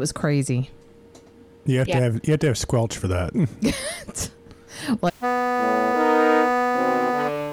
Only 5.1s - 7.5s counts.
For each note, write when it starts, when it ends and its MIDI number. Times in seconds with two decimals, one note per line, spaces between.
5.22 7.27 59
5.59 5.90 45
5.95 6.44 63
5.95 6.44 70
6.74 7.08 47
6.74 7.08 51
6.74 7.08 60
7.12 7.50 50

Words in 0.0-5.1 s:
was crazy. You have Yeah. to have you have to have squelch for that. Well,